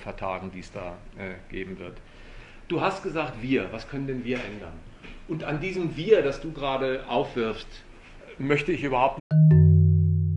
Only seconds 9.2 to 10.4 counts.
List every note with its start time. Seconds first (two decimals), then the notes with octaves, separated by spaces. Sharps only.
9.31 D#3
9.51 F#2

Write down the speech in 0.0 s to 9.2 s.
vertagen, die es da äh, geben wird. Du hast gesagt wir, was können denn wir ändern? Und an diesem wir, das du gerade aufwirfst, möchte ich überhaupt